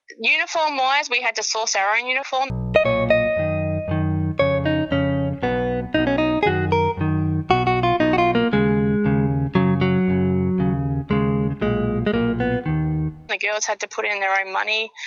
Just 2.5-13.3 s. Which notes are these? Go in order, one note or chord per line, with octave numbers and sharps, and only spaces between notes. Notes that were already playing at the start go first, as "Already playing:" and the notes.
Already playing: B1
D#5
B1 A#2 C#5
D#5
F#2 D#3
F#2 D#3
F2 C#3 C#5
D#4
F2 C#3 C#4
B1 B2 B3
B1 B2 D#4
C#4
D#4
G#4
F#2 D#3 F#4
A#4
F#2 D#3
B1 B2 F#4
F#4
F4
B1 B2 D#4
F#4
F4
A#3
D#2 C#3 G#3
D#2 C#3
F#2 C#3 F#3
F#3
F#2 C#3
D#2 C#3
D#2 C#3 G#3
B1 A#2 G#3
G#3
B1 A#2 A#3
B3
D#2 D#3